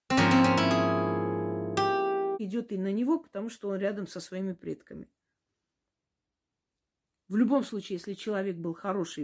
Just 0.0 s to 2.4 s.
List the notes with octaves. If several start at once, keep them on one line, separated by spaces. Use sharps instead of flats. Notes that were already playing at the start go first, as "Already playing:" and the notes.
C4
G#2 F3 A#3 C#4
C4
C#4
E4
G#4
G4